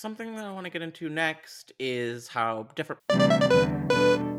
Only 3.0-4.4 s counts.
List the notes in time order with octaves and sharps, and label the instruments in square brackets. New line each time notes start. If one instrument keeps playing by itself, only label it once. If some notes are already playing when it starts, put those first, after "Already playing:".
[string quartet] D2 C3 E3 G3 [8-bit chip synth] D5
[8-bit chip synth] D5
E5
D5
[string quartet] E2 D3 G3 [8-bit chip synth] B4
[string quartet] E2 B2 G3 D4 A4 [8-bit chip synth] B4